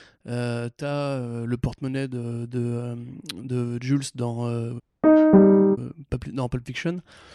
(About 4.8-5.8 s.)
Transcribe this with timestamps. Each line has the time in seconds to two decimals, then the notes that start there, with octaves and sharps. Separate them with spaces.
5.04 D#4
5.33 G3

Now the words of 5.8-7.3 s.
Pulp Fiction.